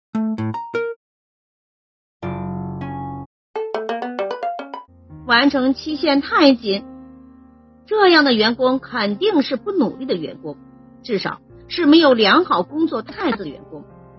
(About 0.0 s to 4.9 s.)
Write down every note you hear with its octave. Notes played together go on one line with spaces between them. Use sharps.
A3
A2
A#5
A#4
F#1 F4 D5
C#4 G#5
A4
A3
A#3
B3
G3
B4
F5
C#4
B5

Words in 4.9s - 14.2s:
完成期限太紧。这样的员工肯定是不努力的员工，至少是没有良好工作态度的员工。